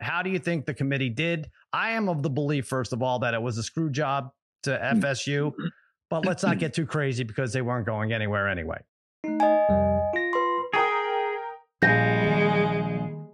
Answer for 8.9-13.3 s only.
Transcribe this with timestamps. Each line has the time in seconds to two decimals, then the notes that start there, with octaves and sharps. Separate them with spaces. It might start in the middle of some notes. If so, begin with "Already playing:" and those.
9.24 A3 D#4
9.40 D#5 G#5
9.69 C2 F2 G3
10.13 F4 A#6
10.33 B4 C6
10.74 G#4 A#4 G5 D#6
11.82 A#1 A#2 G3 G#3 G6 A#6
12.23 D#3 A#3